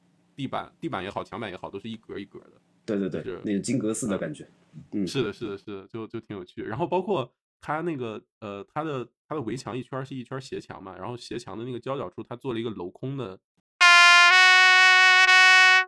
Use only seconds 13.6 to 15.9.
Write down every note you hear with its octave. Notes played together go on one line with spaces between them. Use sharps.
F4
F#4
F#4